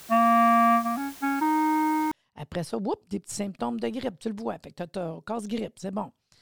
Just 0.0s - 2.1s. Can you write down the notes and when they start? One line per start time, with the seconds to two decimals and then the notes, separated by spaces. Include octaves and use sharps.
0.11 A#3
0.85 A#3
0.97 C#4
1.22 C#4
1.41 D#4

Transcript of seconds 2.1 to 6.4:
Après ça, whoop, des petits symptômes de grippe, tu le vois. Fait que tu as casse-grippe, c'est bon.